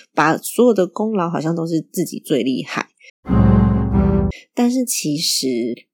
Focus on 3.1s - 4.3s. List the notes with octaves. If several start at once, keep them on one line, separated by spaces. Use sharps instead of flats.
C2 A2 F#3 G#3 C4
B1 E2 G3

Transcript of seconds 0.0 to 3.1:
把所有的功劳好像都是自己最厉害，